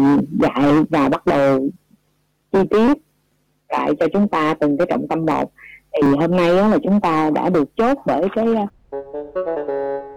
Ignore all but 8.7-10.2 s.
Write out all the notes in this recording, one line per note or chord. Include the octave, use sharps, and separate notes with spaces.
C#3
D3
F#3
E3
D3
C#3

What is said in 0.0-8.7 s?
dạy và bắt đầu chi tiết lại cho chúng ta từng cái trọng tâm một. Thì hôm nay đó là chúng ta đã được chốt bởi cái